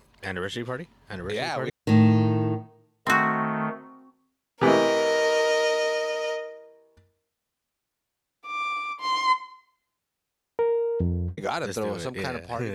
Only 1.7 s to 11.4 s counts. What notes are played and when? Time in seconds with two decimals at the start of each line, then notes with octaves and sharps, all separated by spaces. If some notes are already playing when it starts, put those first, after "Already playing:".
1.87 A2 D#3
3.07 D#3 A3 C4 F#4
4.61 C3 E3 A3 A#4 D#5
8.47 D6
9.00 C6
10.59 A#4
11.00 F2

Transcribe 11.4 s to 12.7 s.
we got to throw some it. kind Yeah. of party.